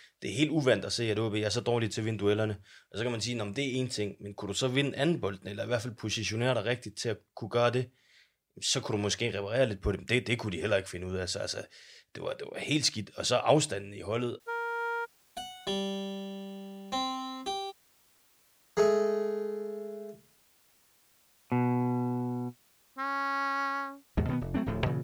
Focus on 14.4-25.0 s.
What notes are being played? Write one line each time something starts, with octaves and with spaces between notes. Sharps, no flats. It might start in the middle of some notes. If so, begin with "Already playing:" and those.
A#4
F#5
G3
C4
G4
G#3 A3
B2
C#4
D#2 G#2 B2
B2 D#3 F#3 B3
F1
F#3 A3 C4 D4
D1 D2 A2 F3
G2 A#2 C#3 E3